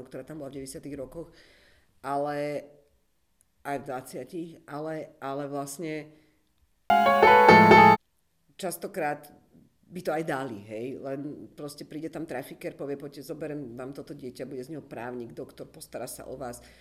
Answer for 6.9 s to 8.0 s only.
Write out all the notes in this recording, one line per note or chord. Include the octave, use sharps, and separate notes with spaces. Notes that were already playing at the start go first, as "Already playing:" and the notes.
Already playing: G#3 F5 F#5 G#5
C#5
A4
B4
A2 F3 G#3 A4
A4
G#4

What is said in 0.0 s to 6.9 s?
ktorá tam bola v 90. rokoch, ale aj v 20. ale, ale vlastne